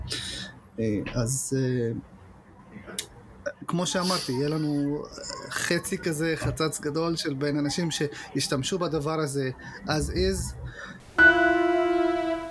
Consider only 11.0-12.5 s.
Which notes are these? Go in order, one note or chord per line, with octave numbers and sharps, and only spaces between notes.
E4 F4 F#6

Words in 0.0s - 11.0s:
אה, אז אה, כמו שאמרתי יהיה לנו חצי כזה חצץ גדול של בין אנשים שישתמשו בדבר הזה as is